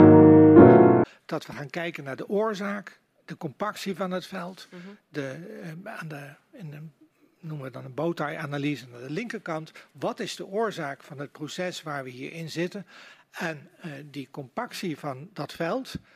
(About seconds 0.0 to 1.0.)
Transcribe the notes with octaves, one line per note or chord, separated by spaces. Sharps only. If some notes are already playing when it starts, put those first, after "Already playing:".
Already playing: G#2 D#3 F#3 A#3
B2 F#3 A3 C#4 F4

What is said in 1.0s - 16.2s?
dat we gaan kijken naar de oorzaak, de compactie van het veld, mm -hmm. de, uh, aan de, in noemen we dan een bowtie-analyse aan de linkerkant. Wat is de oorzaak van het proces waar we hier in zitten? En uh, die compactie van dat veld,